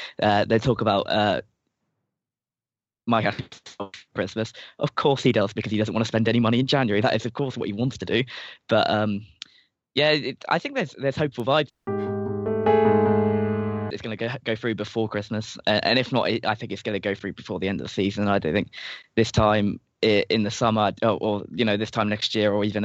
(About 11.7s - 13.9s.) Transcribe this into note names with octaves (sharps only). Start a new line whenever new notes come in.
G#2 G4
G#2
G#2
A3
A3 G#4
G#2
G#2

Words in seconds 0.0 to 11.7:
uh, they talk about uh, Mike Ashley Christmas. Of course he does because he doesn't want to spend any money in January. That is, of course, what he wants to do. But um, yeah, it, I think there's there's hopeful vibes.